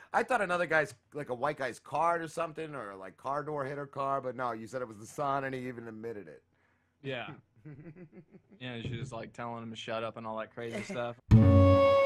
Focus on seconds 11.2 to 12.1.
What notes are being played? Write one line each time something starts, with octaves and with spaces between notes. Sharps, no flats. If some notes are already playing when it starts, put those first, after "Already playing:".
A2
F#2 C#5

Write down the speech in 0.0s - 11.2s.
I thought another guy's like a white guy's card or something, or like car door hit her car. But no, you said it was the son, and he even admitted it. Yeah. yeah, she was like telling him to shut up and all that crazy stuff.